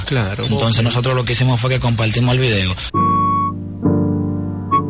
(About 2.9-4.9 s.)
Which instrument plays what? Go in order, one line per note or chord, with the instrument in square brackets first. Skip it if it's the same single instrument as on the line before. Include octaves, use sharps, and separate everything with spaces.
[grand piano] G2 D3 F3 A#3 [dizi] C#6
[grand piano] G2 D3 F3 A#3
[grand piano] D3 F3 [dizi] C#6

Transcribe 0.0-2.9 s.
Claro. Entonces, nosotros lo que hicimos fue que compartimos el video.